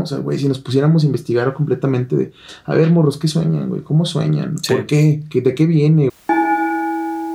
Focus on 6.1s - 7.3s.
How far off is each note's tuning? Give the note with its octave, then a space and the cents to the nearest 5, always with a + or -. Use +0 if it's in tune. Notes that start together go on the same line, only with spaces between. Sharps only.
E4 -10 G#5 +0